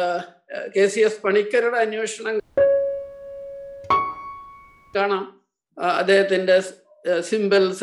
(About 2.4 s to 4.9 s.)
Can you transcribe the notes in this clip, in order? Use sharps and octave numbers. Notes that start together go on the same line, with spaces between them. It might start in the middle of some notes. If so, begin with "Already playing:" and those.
C#5
C#6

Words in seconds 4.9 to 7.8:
കാണാം. അദ്ദേഹത്തിന്റെ സിമ്പിൾസ്